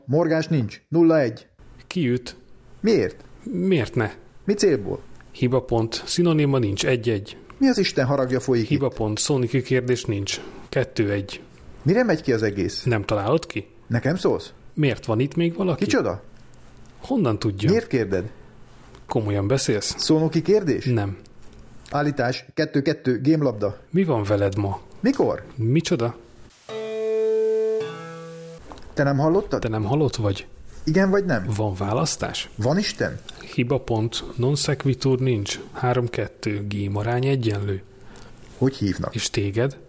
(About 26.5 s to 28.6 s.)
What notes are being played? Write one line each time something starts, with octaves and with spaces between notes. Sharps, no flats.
A3
E3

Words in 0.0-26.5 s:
Morgás nincs. 0-1. Ki üt? Miért? Miért ne? Mi célból? Hiba pont. Szinonima nincs. Egy-egy. Mi az Isten haragja folyik Hiba itt? pont. Szóniki kérdés nincs. Kettő-egy. Mire megy ki az egész? Nem találod ki? Nekem szólsz? Miért van itt még valaki? Kicsoda? Honnan tudja? Miért kérded? Komolyan beszélsz? Szónoki kérdés? Nem. Állítás 2-2. Gémlabda. Mi van veled ma? Mikor? Micsoda?